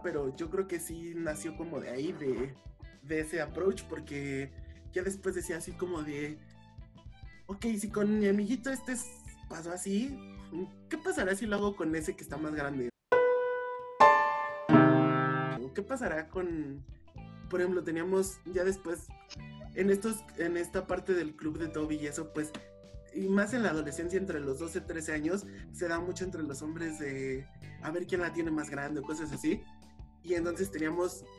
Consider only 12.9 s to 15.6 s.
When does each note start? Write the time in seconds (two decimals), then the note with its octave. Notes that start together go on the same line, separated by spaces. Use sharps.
13.12 B4
14.00 D5 A5 C6
14.69 C3 D#3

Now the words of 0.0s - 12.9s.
pero yo creo que sí nació como de ahí, de, de ese approach, porque ya después decía así como de, ok, si con mi amiguito este pasó así, ¿qué pasará si lo hago con ese que está más grande?